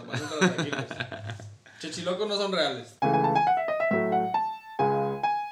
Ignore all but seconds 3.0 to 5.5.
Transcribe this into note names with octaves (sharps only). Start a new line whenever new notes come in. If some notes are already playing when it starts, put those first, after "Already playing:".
C#2 C#3 E3 A3 G#5
G#5
A5
G#5
F#5
E5
D#5
E5
A2 F#3 A3 E5
F#5
A5
C#2 C#3 G#3 G#5
G#5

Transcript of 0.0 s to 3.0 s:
Más tranquilos. Chechilocos no son reales.